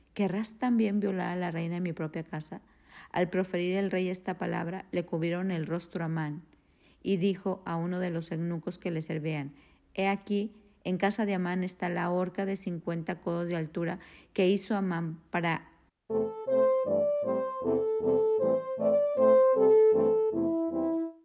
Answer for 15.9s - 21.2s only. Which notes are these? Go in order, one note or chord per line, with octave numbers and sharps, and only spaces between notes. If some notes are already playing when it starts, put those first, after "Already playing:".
E2 C3 A3 C4 A4
C3 A3 C4 C5
G2 E3 A3 D5
A2 G3 C4 C5
E2 C3 E3 C4 A4
E2 C3 G3 C4 A4
A2 E3 G3 C4 C5
A2 E3 A3 C4 D5
A2 A3 C4 C5
C3 G3 C4 A4
G2 E3 A3 C4 A4
E2 C3 A3 E4
E2 E3 G3 C4 E4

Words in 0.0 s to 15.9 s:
¿querrás también violar a la reina en mi propia casa? Al proferir el rey esta palabra, le cubrieron el rostro a Amán, y dijo a uno de los eunucos que le servían, He aquí, en casa de Amán está la horca de cincuenta codos de altura que hizo Amán para